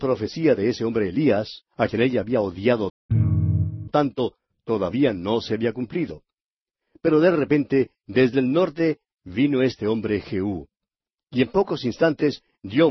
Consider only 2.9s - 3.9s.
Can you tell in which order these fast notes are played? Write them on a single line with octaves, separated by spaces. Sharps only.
A2 D#3 F#2